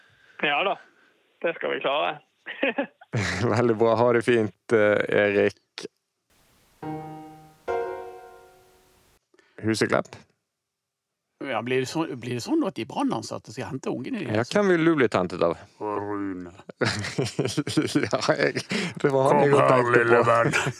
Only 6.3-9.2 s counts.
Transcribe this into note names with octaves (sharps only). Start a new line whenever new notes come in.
D#3
F#4 A#4 C5 F5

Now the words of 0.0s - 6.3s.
Ja da, det skal vi klare. Veldig bra. Ha det fint, eh, Erik